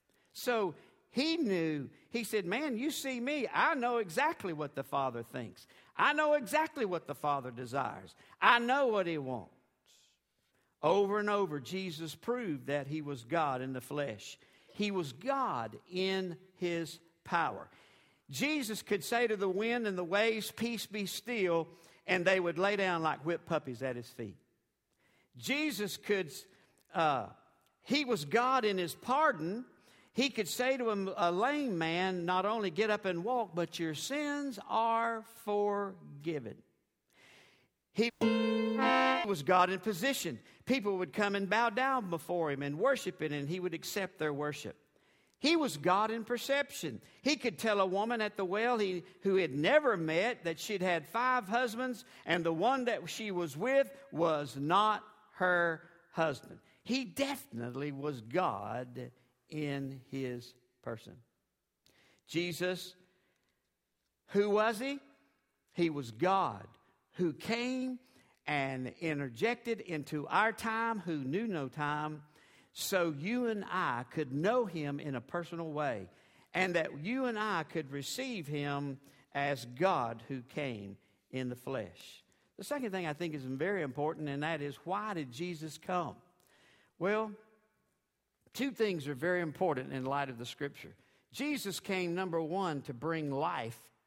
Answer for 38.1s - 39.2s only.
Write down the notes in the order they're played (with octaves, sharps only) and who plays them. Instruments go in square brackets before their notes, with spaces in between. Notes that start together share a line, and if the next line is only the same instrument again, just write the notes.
[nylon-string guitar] A3 A#4 [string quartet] C5
[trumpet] C4 [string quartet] E4 F4 A4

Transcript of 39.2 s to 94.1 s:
was God in position. People would come and bow down before him and worship him, and he would accept their worship. He was God in perception. He could tell a woman at the well he, who had never met that she'd had five husbands, and the one that she was with was not her husband. He definitely was God in his person. Jesus, who was he? He was God who came and interjected into our time who knew no time so you and I could know him in a personal way and that you and I could receive him as God who came in the flesh. The second thing I think is very important, and that is why did Jesus come? Well, two things are very important in light of the scripture. Jesus came, number one, to bring life